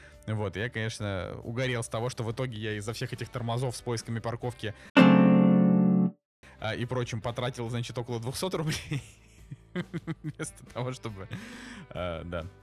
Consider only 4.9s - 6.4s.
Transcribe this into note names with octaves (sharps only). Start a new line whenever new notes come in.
C#3 F#3 A3 C4 D4